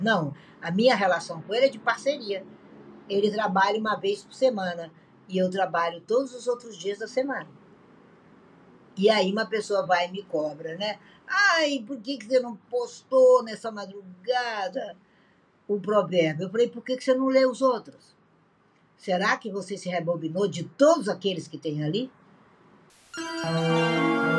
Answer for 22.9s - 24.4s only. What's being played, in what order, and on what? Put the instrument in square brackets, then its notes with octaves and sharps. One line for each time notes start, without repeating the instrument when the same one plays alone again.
[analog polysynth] F6
E4 G6
F6
E3
G5
A#3
F5
C#4
E3